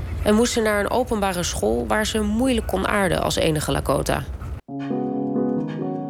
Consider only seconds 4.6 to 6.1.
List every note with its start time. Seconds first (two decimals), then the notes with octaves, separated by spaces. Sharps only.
4.68 C#3
4.90 G#3 B3 F#4
5.12 C#3
5.34 G#3 B3 F#4
5.56 D#3
5.78 F#3 C#4 F#4